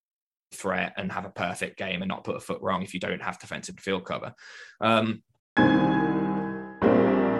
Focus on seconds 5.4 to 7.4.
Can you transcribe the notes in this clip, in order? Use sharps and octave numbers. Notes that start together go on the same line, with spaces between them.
C2 D#3 C4 G#5 G#6
A#1 G3 A#3 C4